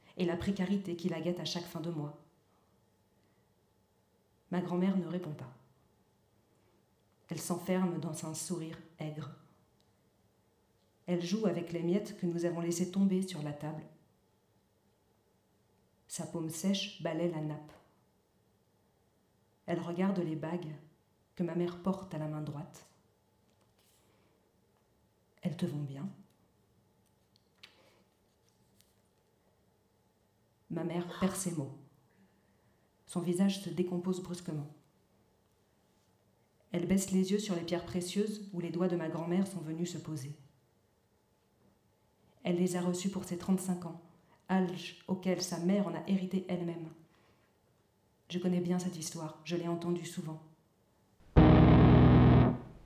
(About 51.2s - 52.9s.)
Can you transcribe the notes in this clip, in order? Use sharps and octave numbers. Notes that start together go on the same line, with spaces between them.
B1 E2 B2 D#3